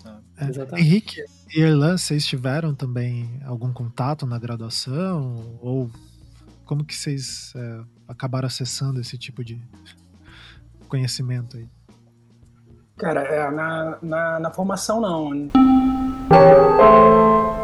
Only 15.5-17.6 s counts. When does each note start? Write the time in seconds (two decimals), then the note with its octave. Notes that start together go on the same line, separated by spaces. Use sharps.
15.55 C4
16.31 E3 G4 A#4 C#5 A5
16.50 G#4
16.79 A3 C5